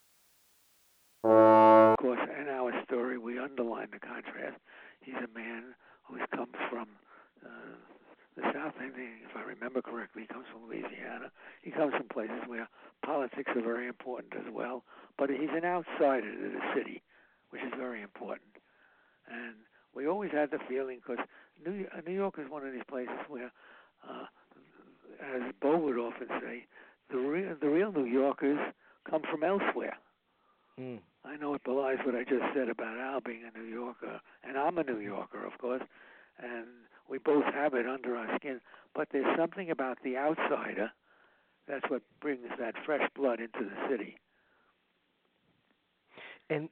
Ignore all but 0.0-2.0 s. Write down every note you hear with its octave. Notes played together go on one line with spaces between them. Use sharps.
A2